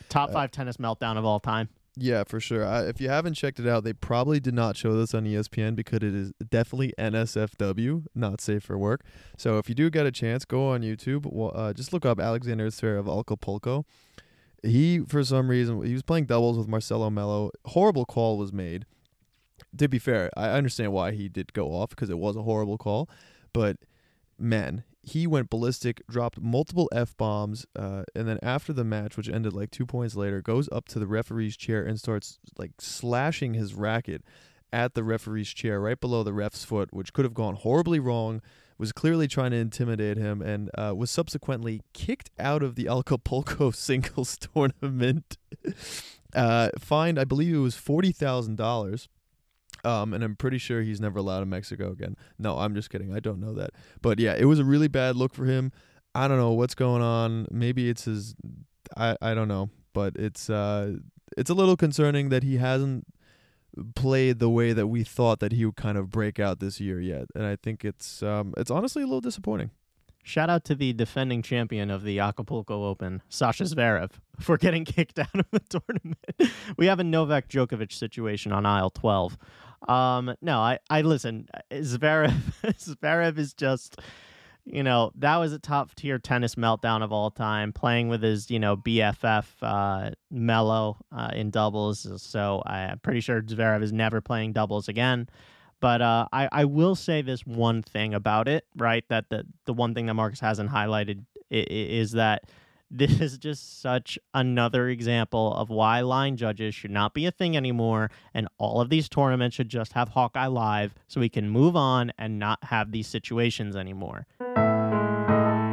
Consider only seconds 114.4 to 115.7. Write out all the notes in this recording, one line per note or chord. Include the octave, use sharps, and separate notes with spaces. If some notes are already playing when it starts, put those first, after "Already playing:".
Already playing: B3
A2 E5
G#3
A2 D#5
A4